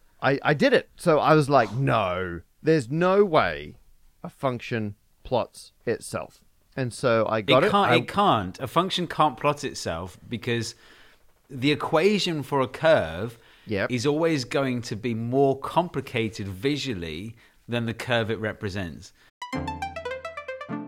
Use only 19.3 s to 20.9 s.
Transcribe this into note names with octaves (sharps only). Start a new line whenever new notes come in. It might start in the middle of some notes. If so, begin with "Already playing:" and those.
B5
E2 D3 F3 C4 C6
A5
G5
E5
B4
C5
E5
D5
C5
D5
C3 F3 A3 D4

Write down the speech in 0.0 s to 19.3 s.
I, I did it. So I was like, no, there's no way a function plots itself. And so I got it it. can't. I- It can't. A function can't plot itself because the equation for a curve Yep. is always going to be more complicated visually than the curve it represents.